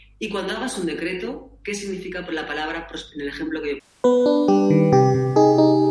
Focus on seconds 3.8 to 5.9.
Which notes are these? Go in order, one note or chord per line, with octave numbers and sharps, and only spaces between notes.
B3 B4
D4
G3 G4
D#3
C3 G4
C3
D#4 G#4
D#4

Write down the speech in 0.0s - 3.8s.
Y cuando hagas un decreto, ¿qué significa por la palabra, en el ejemplo que yo